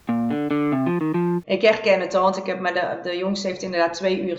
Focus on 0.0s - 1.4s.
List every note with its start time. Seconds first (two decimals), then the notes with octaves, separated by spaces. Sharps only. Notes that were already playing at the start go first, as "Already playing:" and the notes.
0.09 A#2
0.31 D3
0.51 D3
0.72 C3
0.86 F3
1.01 D#3
1.14 F3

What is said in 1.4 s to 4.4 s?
Ik herken het al, want ik heb maar de, de jongste heeft inderdaad twee uur